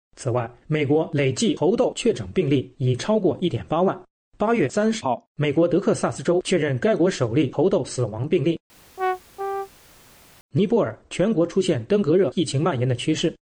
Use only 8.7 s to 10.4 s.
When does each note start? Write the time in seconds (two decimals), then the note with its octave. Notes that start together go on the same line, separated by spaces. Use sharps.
9.00 F#4
9.38 G4